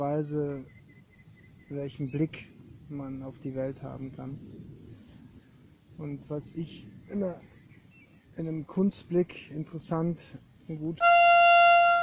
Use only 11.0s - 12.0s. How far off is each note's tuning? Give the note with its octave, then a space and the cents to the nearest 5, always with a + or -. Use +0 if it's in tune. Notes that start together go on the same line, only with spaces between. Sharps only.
F5 -20